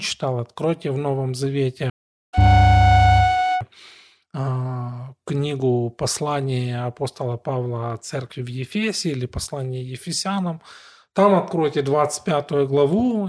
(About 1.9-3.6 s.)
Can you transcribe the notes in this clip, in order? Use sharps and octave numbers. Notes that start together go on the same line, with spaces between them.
C#2 G2 F#5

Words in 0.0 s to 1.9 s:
читал, откройте в Новом Завете